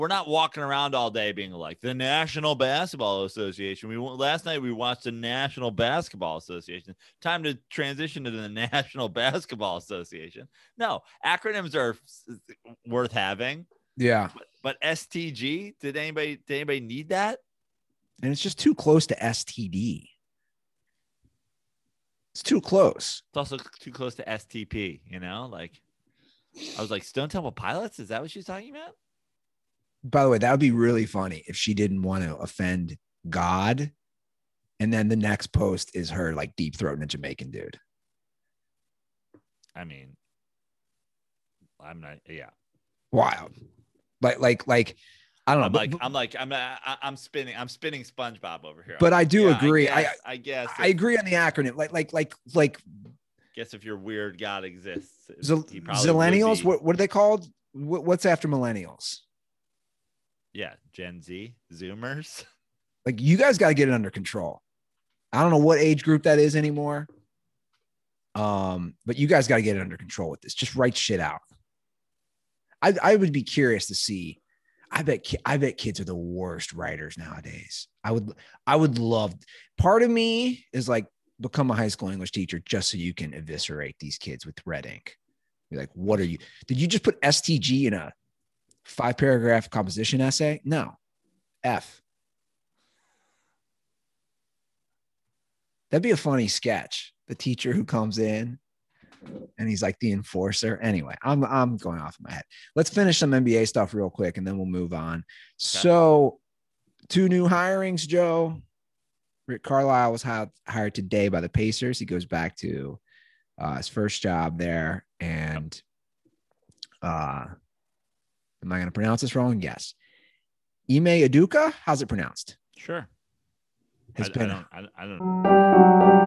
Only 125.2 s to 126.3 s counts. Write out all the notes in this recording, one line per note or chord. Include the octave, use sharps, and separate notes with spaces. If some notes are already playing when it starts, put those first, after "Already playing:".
Already playing: F#3
G3 G4
F#3 F#4
G3 G4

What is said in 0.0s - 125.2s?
we're not walking around all day being like the National Basketball Association. We last night we watched the National Basketball Association. Time to transition to the National Basketball Association. No, acronyms are worth having, yeah. but STG. Did anybody did anybody need that? And it's just too close to STD. It's too close. It's also too close to STP. You know, like I was like Stone Temple Pilots. Is that what she's talking about? By the way, that would be really funny if she didn't want to offend God. And then the next post is her like deep throating a Jamaican dude. I mean, I'm not. Yeah. Wild. Like, like, like, I don't know. I'm but- like, I'm like, I'm, uh, I, I'm spinning, I'm spinning SpongeBob over here. But I do Yeah, agree. I, I guess, I, guess, I agree on the acronym. Like, like, like, like guess if your weird God exists, Zil- he probably would Zillennials. What, what are they called? What, what's after millennials? yeah, Gen Z, Zoomers. Like, you guys got to get it under control. I don't know what age group that is anymore. Um, but you guys got to get it under control with this. Just write shit out. I, I would be curious to see. I bet ki- I bet kids are the worst writers nowadays. I would I would love part of me is like become a high school English teacher just so you can eviscerate these kids with red ink. Be like, what are you? Did you just put STG in a five paragraph composition essay? No. F. That'd be a funny sketch. The teacher who comes in and he's like the enforcer. Anyway, I'm I'm going off my head. Let's finish some NBA stuff real quick and then we'll move on. So, two new hirings, Joe. Rick Carlisle was hired, today by the Pacers. He goes back to uh, his first job there. And uh, am I going to pronounce this wrong? Yes. Ime Aduka, how's it pronounced? Sure. Has I, been I, don't, I, don't